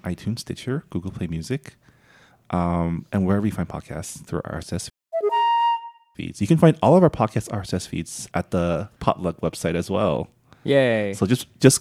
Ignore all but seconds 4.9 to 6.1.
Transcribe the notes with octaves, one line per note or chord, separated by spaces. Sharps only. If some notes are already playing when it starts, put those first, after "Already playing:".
E5
G#4
A#5